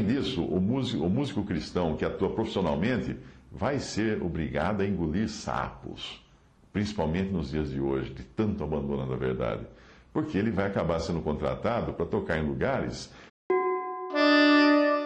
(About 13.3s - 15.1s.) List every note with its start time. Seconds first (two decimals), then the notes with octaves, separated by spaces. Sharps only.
13.50 F#4
14.12 D4 D5 D#5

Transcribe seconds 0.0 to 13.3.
disso, o músico, o músico cristão que atua profissionalmente vai ser obrigado a engolir sapos, principalmente nos dias de hoje, de tanto abandono da verdade porque ele vai acabar sendo contratado para tocar em lugares